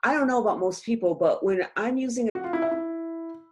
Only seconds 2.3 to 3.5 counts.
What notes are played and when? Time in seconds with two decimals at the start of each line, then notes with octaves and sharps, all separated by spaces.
2.35 F#4
2.44 F4
2.53 E4
2.62 E5
2.71 E4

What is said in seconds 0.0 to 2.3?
I don't know about most people, but when I'm using